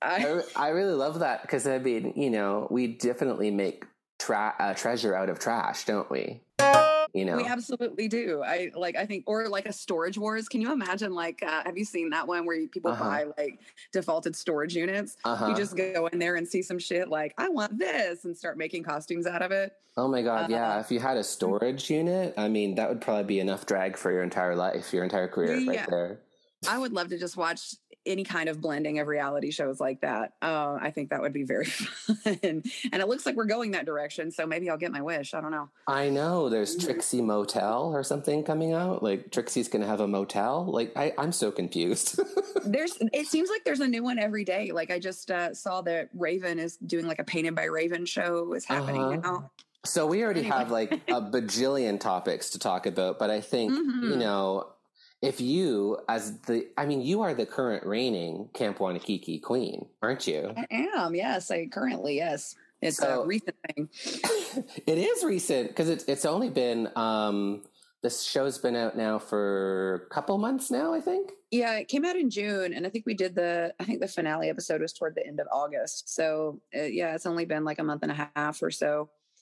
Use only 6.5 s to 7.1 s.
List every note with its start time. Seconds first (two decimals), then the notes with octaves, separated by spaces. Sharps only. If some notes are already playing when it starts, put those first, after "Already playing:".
6.59 C#4
6.74 D#4